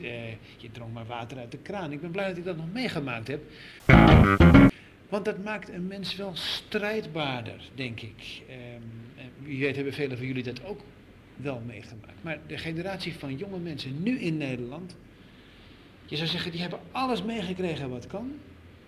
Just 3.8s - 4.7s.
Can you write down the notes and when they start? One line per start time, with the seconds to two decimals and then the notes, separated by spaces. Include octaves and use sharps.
3.89 A1 C3
4.10 G#1 D#2 B2 D#3
4.23 G2
4.40 E2 F3
4.53 F1 A#2 G3 C#4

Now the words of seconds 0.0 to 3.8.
Uh, je dronk maar water uit de kraan. Ik ben blij dat ik dat nog meegemaakt heb.